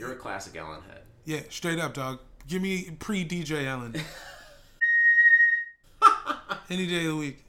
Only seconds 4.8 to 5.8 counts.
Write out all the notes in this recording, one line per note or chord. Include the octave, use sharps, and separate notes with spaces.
A#6